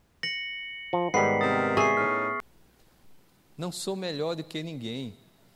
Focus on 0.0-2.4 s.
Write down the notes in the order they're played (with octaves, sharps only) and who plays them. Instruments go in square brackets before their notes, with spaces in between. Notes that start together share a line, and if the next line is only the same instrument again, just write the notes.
[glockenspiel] A#6 C#7 F#7
[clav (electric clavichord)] F3
[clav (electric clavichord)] G#2 D#3 G3 [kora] B3 [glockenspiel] B6 C7
[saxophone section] C3 A#4 [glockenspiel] D#6 A6
[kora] G#4 E5 [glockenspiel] C#6 C7
[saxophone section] A2 C#4 D#4 [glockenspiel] F6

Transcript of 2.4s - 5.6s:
Não sou melhor do que ninguém.